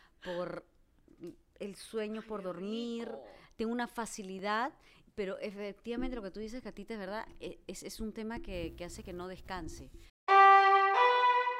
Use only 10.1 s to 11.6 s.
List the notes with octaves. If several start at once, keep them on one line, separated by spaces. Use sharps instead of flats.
G4
B4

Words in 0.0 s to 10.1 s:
por el sueño, por dormir, tengo una facilidad, pero efectivamente lo que tú dices, Catita, es verdad, e- es, es un tema que, que hace que no descanse,